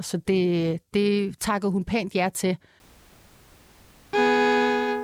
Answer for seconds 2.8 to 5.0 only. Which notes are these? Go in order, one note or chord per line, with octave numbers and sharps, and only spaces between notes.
B3 G#4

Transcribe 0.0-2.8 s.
Så det, det takkede hun pænt ja til,